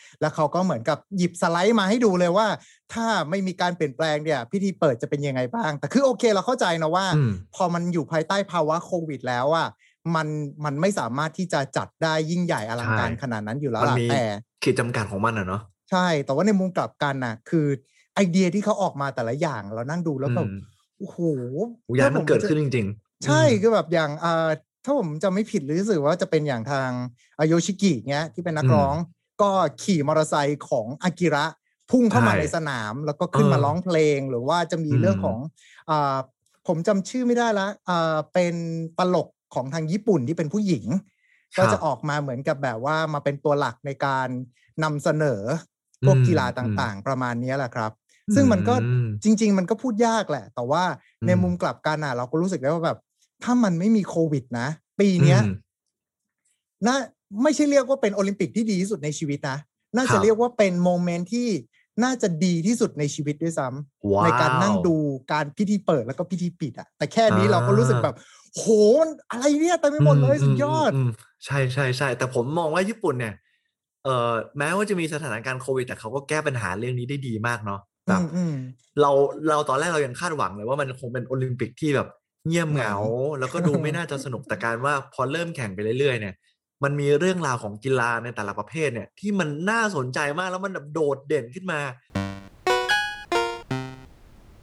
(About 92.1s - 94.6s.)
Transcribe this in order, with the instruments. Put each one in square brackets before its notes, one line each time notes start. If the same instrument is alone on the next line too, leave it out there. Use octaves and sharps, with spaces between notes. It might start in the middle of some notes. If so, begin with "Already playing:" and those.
[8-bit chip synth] G2
F#4 B4
G#5 F#6 G#6
F4 A#4
C3